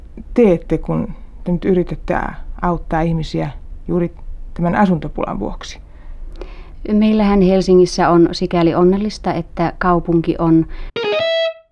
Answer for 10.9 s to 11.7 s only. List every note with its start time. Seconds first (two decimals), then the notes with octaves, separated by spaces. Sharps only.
10.97 A#4
11.04 G#4
11.12 D#5
11.20 E5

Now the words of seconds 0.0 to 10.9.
teette, kun te nyt yritätte auttaa ihmisiä juuri tämän asuntopulan vuoksi? Meillähän Helsingissä on sikäli onnellista, että kaupunki on